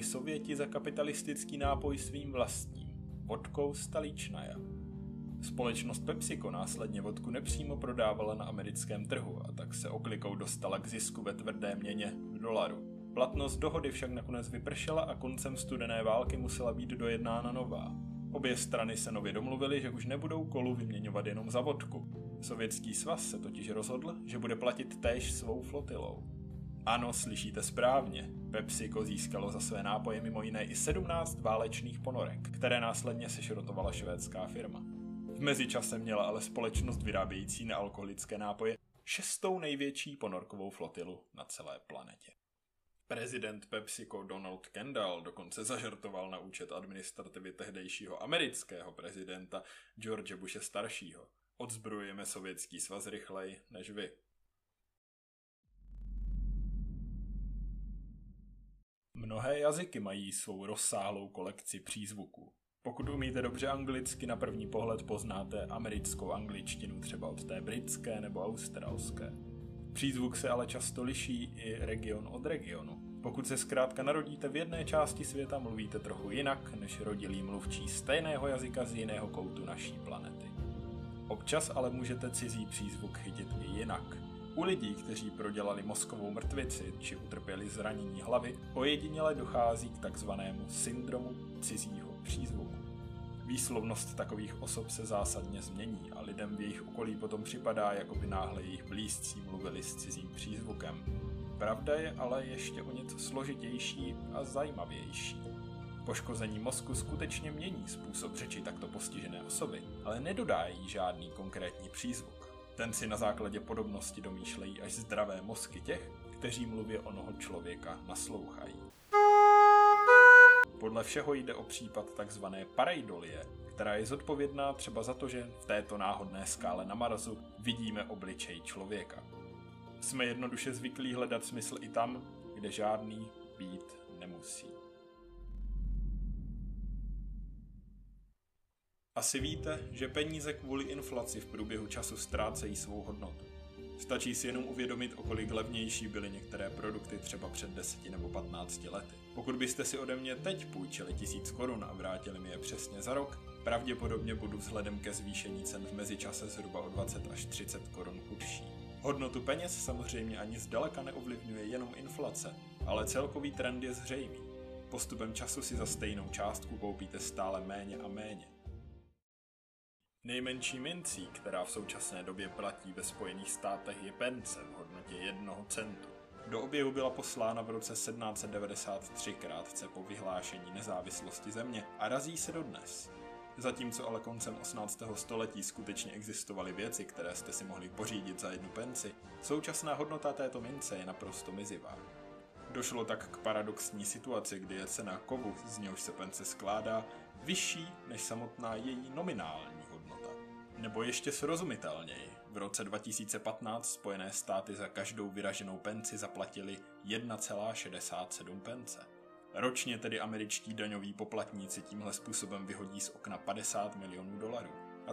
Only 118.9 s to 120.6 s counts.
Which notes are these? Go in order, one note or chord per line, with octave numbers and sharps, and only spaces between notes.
G#4
B4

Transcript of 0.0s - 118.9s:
Sověti za kapitalistický nápoj svým vlastním, vodkou Staličnaja. Společnost PepsiCo následně vodku nepřímo prodávala na americkém trhu a tak se oklikou dostala k zisku ve tvrdé měně v dolaru. Platnost dohody však nakonec vypršela a koncem studené války musela být dojednána nová. Obě strany se nově domluvily, že už nebudou kolu vyměňovat jenom za vodku. Sovětský svaz se totiž rozhodl, že bude platit též svou flotilou. Ano, slyšíte správně. PepsiCo získalo za své nápoje mimo jiné i 17 válečných ponorek, které následně sešrotovala švédská firma. V mezičase měla ale společnost vyrábějící nealkoholické nápoje šestou největší ponorkovou flotilu na celé planetě. Prezident PepsiCo Donald Kendall dokonce zažartoval na účet administrativy tehdejšího amerického prezidenta George Bushe staršího. Odzbrojujeme sovětský svaz rychleji než vy. Mnohé jazyky mají svou rozsáhlou kolekci přízvuků. Pokud umíte dobře anglicky, na první pohled poznáte americkou angličtinu třeba od té britské nebo australské. Přízvuk se ale často liší i region od regionu. Pokud se zkrátka narodíte v jedné části světa, mluvíte trochu jinak než rodilí mluvčí stejného jazyka z jiného koutu naší planety. Občas ale můžete cizí přízvuk chytit i jinak. U lidí, kteří prodělali mozkovou mrtvici či utrpěli zranění hlavy, ojediněle dochází k takzvanému syndromu cizího přízvuku. Výslovnost takových osob se zásadně změní a lidem v jejich okolí potom připadá, jako by náhle jejich blízcí mluvili s cizím přízvukem. Pravda je ale ještě o něco složitější a zajímavější. Poškození mozku skutečně mění způsob řeči takto postižené osoby, ale nedodá jí žádný konkrétní přízvuk. Ten si na základě podobnosti domýšlejí až zdravé mozky těch, kteří mluvě onoho člověka naslouchají.